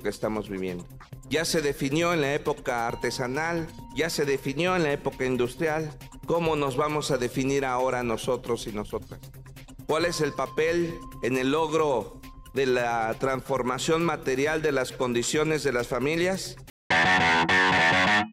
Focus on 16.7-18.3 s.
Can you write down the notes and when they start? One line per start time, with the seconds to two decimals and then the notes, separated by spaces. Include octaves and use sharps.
16.91 E2
17.05 F#2
17.20 E2
17.49 F#2
17.72 F#2
17.78 E2
17.92 F#2
18.07 G#2